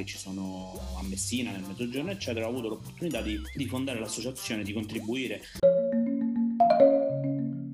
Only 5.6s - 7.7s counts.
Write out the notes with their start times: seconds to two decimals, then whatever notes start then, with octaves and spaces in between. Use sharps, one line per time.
5.63 F3 C#5
5.78 A#3
5.93 A#3
6.07 C#4
6.21 A#3
6.36 A#3
6.51 A#3
6.60 F5
6.65 F3 D#5
6.80 C#4 C#5
6.95 C#4
7.10 C#3
7.24 C#4
7.39 A#3
7.53 F3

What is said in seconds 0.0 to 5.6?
ci sono a Messina, nel Mezzogiorno, eccetera, ho avuto l'opportunità di, di fondare l'associazione, di contribuire